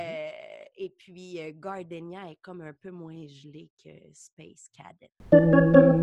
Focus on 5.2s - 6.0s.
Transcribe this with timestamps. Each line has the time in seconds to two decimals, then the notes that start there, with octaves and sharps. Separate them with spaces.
5.32 E3 D4 D5
5.53 C#4 C#5
5.74 C4 C#4 C#5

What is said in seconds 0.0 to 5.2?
Euh, et puis, euh, Gardenia est comme un peu moins gelé que Space Cadet.